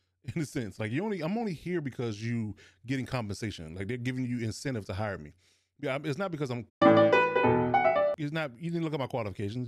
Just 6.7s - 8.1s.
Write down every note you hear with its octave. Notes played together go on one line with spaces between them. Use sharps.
A2 E3 D5
D5
B4
B4
E2 B2 A4
F#5
E5
D5